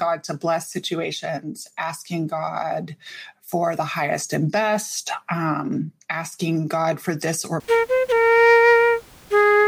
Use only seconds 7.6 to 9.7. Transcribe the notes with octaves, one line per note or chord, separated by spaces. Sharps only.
A#4
C5
C5
A#4
G#4